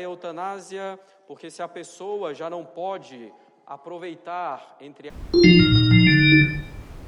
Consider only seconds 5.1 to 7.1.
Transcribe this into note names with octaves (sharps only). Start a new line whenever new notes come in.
F4
F3 D#4
A#2
A#2
F3
D3